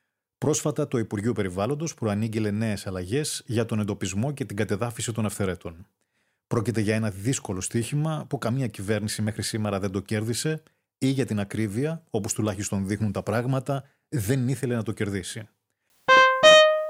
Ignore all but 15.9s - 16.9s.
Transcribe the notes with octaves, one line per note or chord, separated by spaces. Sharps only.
C5
D#5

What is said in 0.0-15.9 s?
Πρόσφατα το Υπουργείο Περιβάλλοντος προανήγγειλε νέες αλλαγές για τον εντοπισμό και την κατεδάφιση των ευθερέτων. Πρόκειται για ένα δύσκολο στίχημα που καμία κυβέρνηση μέχρι σήμερα δεν το κέρδισε ή για την ακρίβεια, όπως τουλάχιστον δείχνουν τα πράγματα, δεν ήθελε να το κερδίσει.